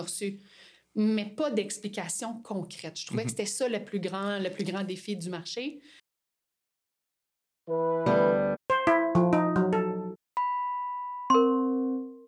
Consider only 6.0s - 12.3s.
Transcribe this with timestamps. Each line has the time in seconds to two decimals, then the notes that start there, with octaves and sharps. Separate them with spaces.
7.69 E3 B4
8.06 D2 G3 B3
8.70 C5
8.87 E4
9.15 F3
9.33 D#4
9.56 F#3
9.73 A4
10.37 B5
11.30 C4 A#4 C6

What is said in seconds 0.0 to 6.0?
reçu mais pas d'explication concrète. Je trouvais que mhm. c'était ça le plus grand, le plus grand défi du marché.